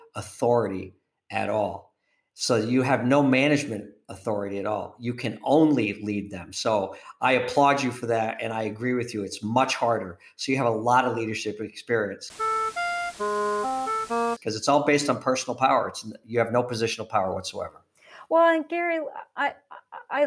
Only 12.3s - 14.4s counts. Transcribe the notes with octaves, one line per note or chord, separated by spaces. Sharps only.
A4
F5
G#3
C4
A4
A#3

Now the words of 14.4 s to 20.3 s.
because it's all based on personal power. It's, you have no positional power whatsoever. Well, and Gary, I, I